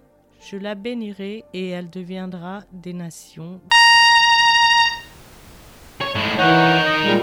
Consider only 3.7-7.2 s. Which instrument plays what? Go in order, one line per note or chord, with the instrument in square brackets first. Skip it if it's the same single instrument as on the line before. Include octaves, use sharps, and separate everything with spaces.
[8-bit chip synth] A#5
[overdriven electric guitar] C#5
A2 G#3
[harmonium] E3 C#5 F#5 [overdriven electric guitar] D#4 A#4
[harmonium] D#5
A#2 G3 G#3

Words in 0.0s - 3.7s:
Je la bénirai et elle deviendra des nations,